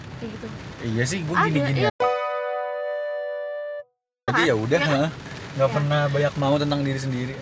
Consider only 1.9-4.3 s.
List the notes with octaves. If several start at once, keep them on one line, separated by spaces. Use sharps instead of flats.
B4 D5 F#5 D#6